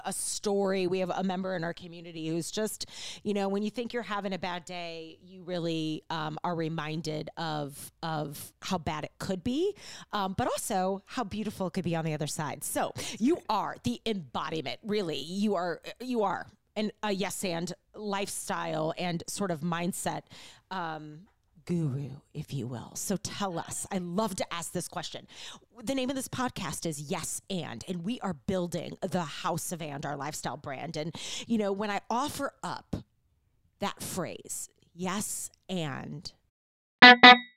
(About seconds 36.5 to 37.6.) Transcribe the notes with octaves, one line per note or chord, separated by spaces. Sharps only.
B3
B3